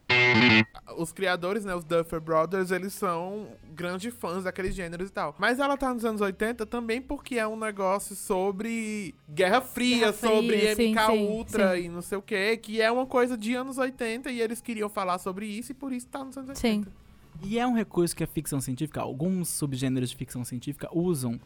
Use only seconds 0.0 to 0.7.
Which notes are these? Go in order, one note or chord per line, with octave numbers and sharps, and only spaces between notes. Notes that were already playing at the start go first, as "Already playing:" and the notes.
B2
A2
B2
A2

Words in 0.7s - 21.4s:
os criadores, né, os Duffer Brothers, eles são grandes fãs daqueles gêneros e tal. Mas ela tá nos anos 80 também porque é um negócio sobre Guerra Fria, Guerra Fria, sobre sim, MK sim, Ultra sim. e não sei o que, que é uma coisa de anos 80 e eles queriam falar sobre isso e por isso tá nos anos 80. Sim. E é um recurso que a ficção científica, alguns subgêneros de ficção científica usam.